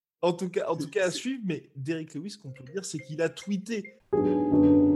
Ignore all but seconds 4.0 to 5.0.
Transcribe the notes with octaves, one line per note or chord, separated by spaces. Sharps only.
G#2 F#3 B3 D4 G#4
F#2 D3 F#3 B3 D4